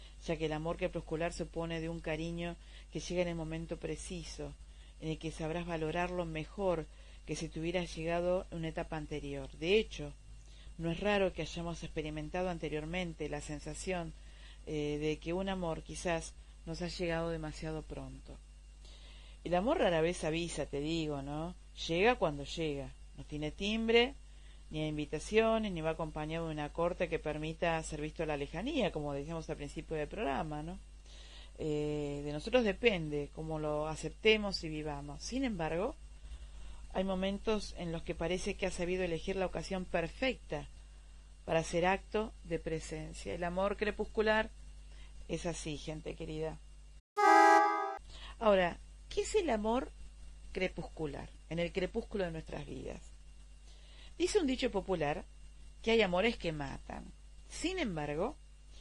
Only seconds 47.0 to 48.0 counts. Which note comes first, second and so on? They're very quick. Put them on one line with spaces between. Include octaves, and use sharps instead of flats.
G#4 G4 E4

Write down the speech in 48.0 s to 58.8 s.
Ahora, ¿qué es el amor crepuscular, en el crepúsculo de nuestras vidas? Dice un dicho popular que hay amores que matan. Sin embargo,